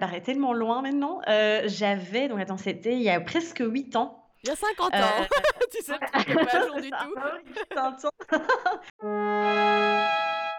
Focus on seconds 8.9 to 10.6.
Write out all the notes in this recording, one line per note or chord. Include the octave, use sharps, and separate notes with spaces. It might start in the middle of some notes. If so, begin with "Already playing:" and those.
G#3 G#4
E5 G#5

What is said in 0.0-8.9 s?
paraît tellement loin maintenant. Euh, j'avais, donc attends, c'était il y a presque 8 ans. Il y a 50 ans. Euh, tu sais, pas jour du tout.